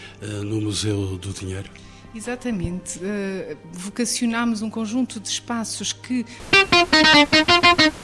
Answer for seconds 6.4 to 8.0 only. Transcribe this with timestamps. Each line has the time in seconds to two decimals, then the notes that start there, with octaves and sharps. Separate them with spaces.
6.54 G4
6.73 F4
6.93 D#4
7.04 D#4
7.14 D4
7.33 D#4
7.49 F4
7.64 F4
7.79 D#4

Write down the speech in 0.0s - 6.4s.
uh, no Museu do Dinheiro? Exatamente. Uh, vocacionámos um conjunto de espaços que